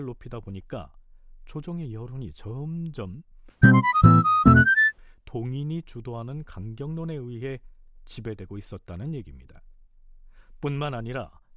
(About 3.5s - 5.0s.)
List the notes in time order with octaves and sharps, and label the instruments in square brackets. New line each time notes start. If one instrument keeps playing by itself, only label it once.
[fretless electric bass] B2 G3 C4 [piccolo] G6
[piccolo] C6
B5
D#6
[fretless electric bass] A2 E3 B3 [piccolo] E6
[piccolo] D#6
[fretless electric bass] E2 B2 A3 C4 [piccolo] E6
[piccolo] F#6
G6
A6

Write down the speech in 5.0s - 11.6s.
동인이 주도하는 강경론에 의해 지배되고 있었다는 얘기입니다. 뿐만 아니라